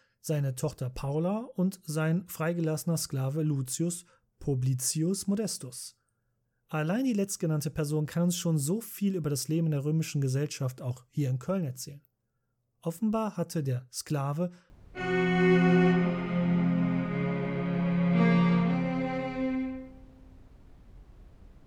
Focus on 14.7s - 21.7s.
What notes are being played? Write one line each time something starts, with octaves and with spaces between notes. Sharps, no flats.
C3 F3 F#4
G#3
C#3 F3
A#3
C4